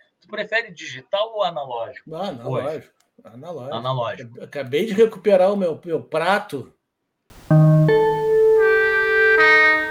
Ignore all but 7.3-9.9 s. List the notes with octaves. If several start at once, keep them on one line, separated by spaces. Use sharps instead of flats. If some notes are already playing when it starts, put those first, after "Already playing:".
D#3
A4
G4
D#4